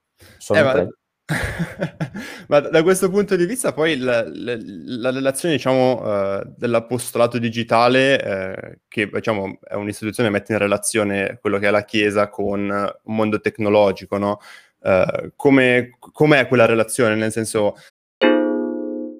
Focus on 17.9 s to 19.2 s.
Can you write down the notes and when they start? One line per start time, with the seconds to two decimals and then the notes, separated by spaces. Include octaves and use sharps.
18.22 B3 D#4 F4 G#4 A4 C5